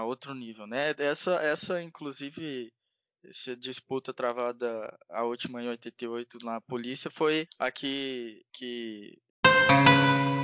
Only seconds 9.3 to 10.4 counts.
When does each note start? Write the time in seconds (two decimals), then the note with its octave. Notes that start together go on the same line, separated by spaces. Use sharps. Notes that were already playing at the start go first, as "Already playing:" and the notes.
9.44 C5
9.69 C#3
9.86 B4